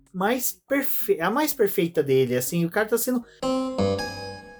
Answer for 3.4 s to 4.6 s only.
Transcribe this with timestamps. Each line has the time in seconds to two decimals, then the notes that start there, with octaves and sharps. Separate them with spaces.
3.43 C4
3.79 G2
3.99 G#5